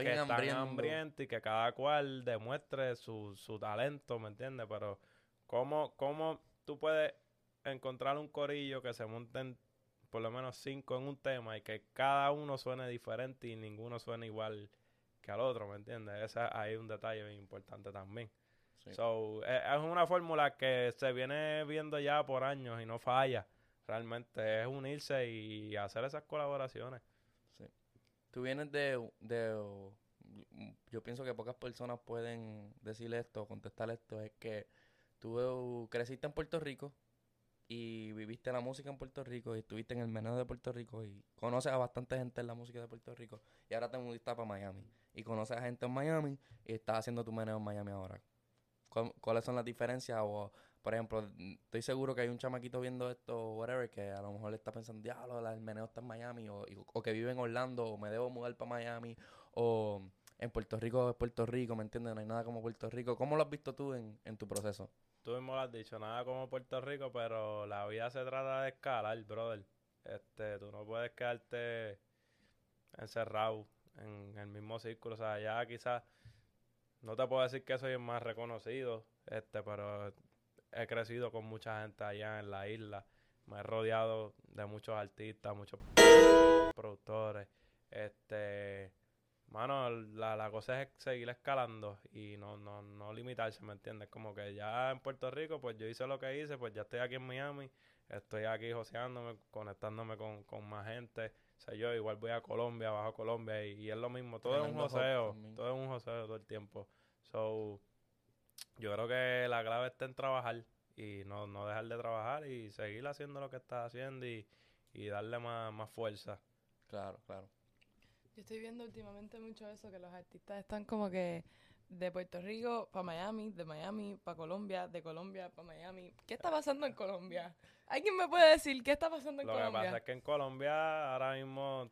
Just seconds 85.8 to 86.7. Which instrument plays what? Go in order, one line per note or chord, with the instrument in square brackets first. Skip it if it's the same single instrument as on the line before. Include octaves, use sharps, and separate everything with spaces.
[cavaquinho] E4 G#4 B4 [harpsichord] A#4